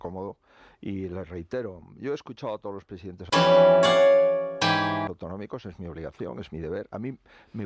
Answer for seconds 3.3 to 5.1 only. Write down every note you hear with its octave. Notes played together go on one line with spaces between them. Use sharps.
F2 E3 G3 C#4 E4
C#5 D5 F5 F#5
G#2 E3 G4 G5 G#5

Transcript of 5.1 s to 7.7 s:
autonómicos, es mi obligación, es mi deber. A mí me